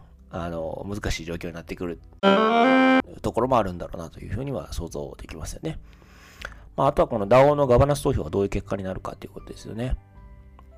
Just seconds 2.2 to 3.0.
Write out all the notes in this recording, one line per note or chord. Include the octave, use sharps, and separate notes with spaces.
G3
A3
A#3
C4